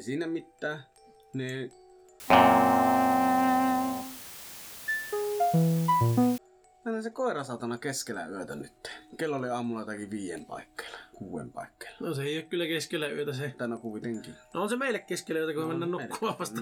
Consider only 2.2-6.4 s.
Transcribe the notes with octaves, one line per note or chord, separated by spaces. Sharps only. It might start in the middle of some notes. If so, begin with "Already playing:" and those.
F#2 A#2 C4
A6
G#4
F5
E3
B5
A#2
B3